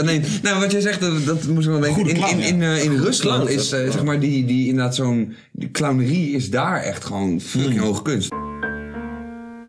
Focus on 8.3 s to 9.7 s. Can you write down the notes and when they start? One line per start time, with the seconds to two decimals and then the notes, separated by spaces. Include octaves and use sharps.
8.31 D2 C6
8.63 D2 G6
8.94 A#3